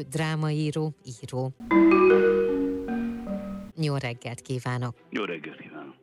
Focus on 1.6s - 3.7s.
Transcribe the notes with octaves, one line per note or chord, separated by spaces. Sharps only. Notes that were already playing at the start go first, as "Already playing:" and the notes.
Already playing: A#3
G3 E4
F#4
G3 A#4
C#4
A#3
G3